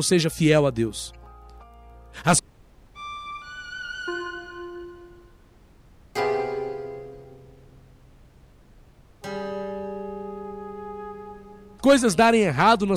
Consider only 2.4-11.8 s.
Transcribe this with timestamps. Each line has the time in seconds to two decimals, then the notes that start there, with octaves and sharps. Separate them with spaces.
2.96 D6
3.44 F#6
4.08 F4
6.15 C3 B3 F4 G4 G#4
9.24 G3 G#4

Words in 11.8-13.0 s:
coisas darem errado na